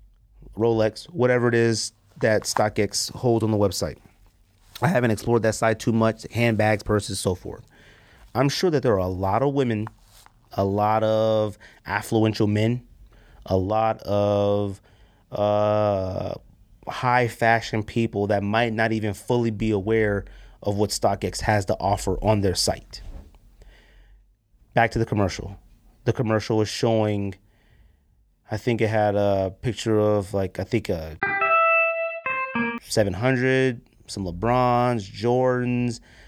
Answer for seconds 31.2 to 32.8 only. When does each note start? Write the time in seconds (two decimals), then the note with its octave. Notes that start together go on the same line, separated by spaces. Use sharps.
31.23 G4
31.41 E5
32.26 C5
32.55 A#3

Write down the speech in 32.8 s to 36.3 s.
700, some LeBrons, Jordans,